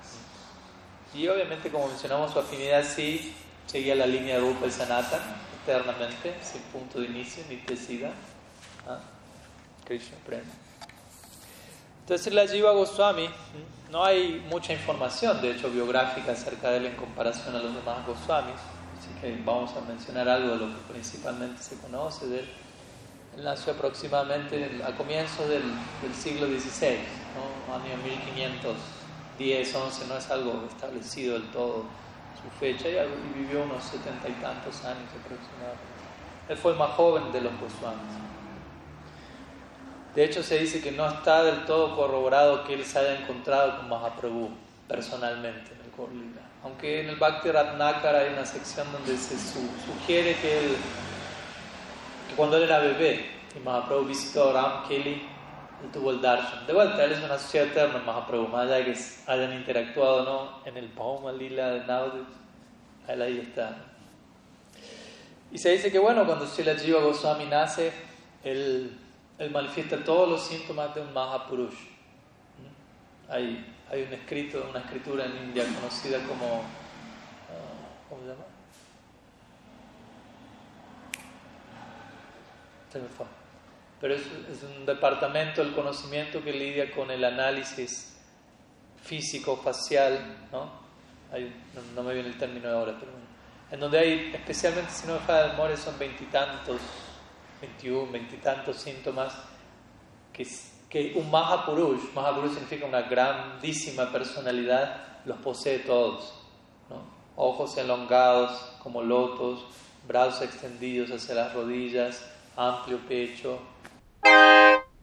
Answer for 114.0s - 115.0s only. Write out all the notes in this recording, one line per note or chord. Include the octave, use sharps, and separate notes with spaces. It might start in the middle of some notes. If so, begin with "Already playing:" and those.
D#4 G#4 C5 G5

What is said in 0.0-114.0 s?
Y obviamente, como mencionamos, su afinidad sí seguía la línea de Rupa y Sanatan eternamente, sin punto de inicio ni tesida. ¿ah? Krishna Prema. Entonces, la Jiva Goswami, no hay mucha información, de hecho, biográfica acerca de él en comparación a los demás Goswamis, así que vamos a mencionar algo de lo que principalmente se conoce de él. Él nació aproximadamente a comienzos del, siglo XVI, año 1500. 10, 11, no es algo establecido del todo su fecha, y vivió unos setenta y tantos años aproximadamente. Él fue el más joven de los Goswamis. De hecho, se dice que no está del todo corroborado que él se haya encontrado con Mahaprabhu personalmente en el Korlila. Aunque en el Bhakti Ratnakara hay una sección donde se sugiere que, él, que cuando él era bebé y Mahaprabhu visitó a Ram Kelly, tuvo el darshan. De vuelta, él es una sociedad eterna, Mahaprabhu, más allá de que hayan interactuado o no en el Pauma Lila de Naudit, él ahí está. Y se dice que, bueno, cuando Srila Jiva Goswami nace, él, él, manifiesta todos los síntomas de un Mahapurush. Hay, hay un escrito, una escritura en India conocida como. Uh, ¿Cómo se llama? Se me fue pero es, un departamento del conocimiento que lidia con el análisis físico, facial, ¿no? no, me viene el término ahora, pero en donde hay, especialmente si no deja de memoria, son veintitantos, veintiún, veintitantos síntomas que, que un Mahapurush, Mahapurush significa una grandísima personalidad, los posee todos, ¿no? ojos elongados como lotos, brazos extendidos hacia las rodillas, amplio pecho,